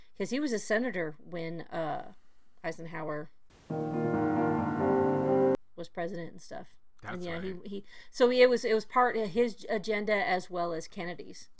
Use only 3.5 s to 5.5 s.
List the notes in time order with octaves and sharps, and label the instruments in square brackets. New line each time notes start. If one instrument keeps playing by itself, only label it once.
[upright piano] A#2 [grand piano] D#3
[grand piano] A#3 F4
[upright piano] A#2
[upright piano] G#2 [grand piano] D#3
[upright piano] G2 [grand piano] A#3 F4
[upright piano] G#2 [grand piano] D3
[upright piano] G2 [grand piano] G3 C4 G4
[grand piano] D3
G3 C4 G4